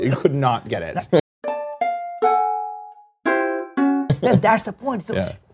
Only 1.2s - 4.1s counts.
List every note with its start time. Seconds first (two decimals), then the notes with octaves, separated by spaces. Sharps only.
1.44 D5 A5
1.81 F5
2.22 A4 F#5 G#5
3.25 E4 F4 G4 C5
3.77 C#4 F#4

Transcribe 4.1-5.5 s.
and that's the point. So Yeah.